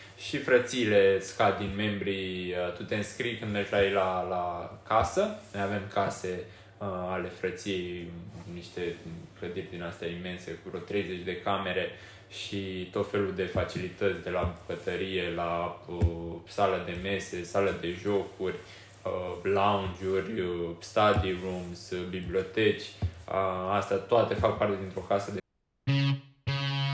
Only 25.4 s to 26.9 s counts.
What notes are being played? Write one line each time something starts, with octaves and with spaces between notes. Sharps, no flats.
C#3
C#3